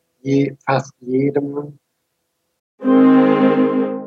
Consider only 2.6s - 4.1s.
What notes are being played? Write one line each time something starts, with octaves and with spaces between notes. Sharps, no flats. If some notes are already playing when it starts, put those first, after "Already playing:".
D#3 G#3 C4